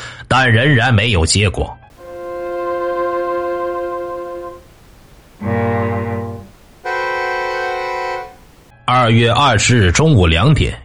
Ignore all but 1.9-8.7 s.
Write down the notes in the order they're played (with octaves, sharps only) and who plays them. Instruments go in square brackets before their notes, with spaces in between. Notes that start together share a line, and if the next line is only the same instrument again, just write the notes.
[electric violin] F4 C5
[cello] G2 A#2
[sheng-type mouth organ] F#4 A4 B4 C5 F#5 G5